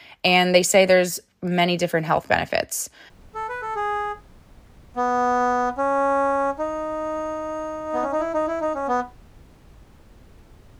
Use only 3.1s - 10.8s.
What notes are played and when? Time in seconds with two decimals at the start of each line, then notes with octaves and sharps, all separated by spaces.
3.35 A4
3.49 B4
3.62 A4
3.75 G#4
4.96 B3
5.77 C#4
6.59 D#4
7.93 B3
8.03 C#4
8.12 D#4
8.20 E4
8.34 D#4
8.47 E4
8.61 D#4
8.75 C#4
8.88 B3